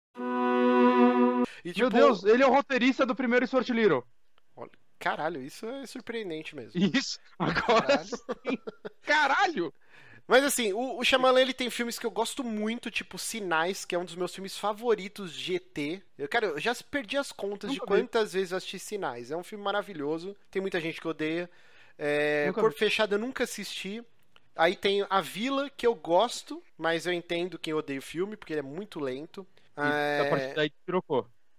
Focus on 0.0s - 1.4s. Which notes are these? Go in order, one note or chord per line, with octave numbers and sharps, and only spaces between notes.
B3 F#4